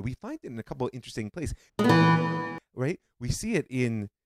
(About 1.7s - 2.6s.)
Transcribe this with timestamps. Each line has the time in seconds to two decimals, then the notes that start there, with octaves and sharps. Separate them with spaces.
1.79 G#3
1.84 B3
1.89 E3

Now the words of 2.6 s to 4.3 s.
right? We see it in